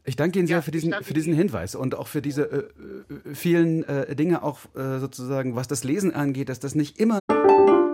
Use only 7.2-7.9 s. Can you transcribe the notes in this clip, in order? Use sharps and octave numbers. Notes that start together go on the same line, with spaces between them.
D4 A4
G4 A5
G4
D4 F4